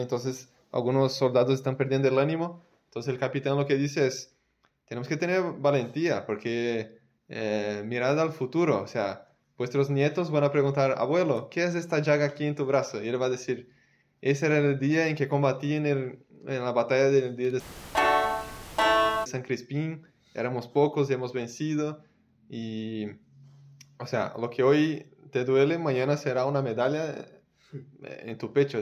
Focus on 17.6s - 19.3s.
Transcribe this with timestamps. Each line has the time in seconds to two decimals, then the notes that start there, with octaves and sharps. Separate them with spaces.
17.95 A3 D4 F#4 A4
18.78 A3 E4 A4